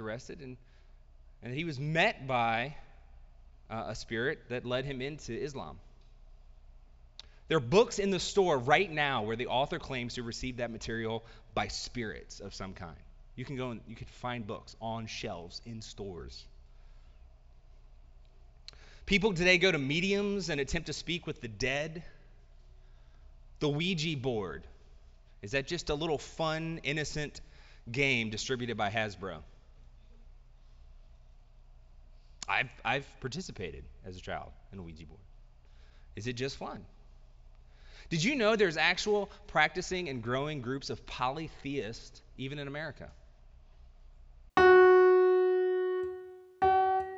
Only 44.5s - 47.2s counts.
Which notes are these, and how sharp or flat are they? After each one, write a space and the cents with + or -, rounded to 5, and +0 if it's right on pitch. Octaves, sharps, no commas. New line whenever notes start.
F#4 -10
F#4 +40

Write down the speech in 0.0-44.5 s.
arrested, and and he was met by uh, a spirit that led him into Islam. There are books in the store right now where the author claims to receive that material by spirits of some kind. You can go and you can find books on shelves in stores. People today go to mediums and attempt to speak with the dead. The Ouija board. Is that just a little fun, innocent game distributed by Hasbro? I've, I've participated as a child in a Ouija board. Is it just fun? Did you know there's actual practicing and growing groups of polytheists even in America?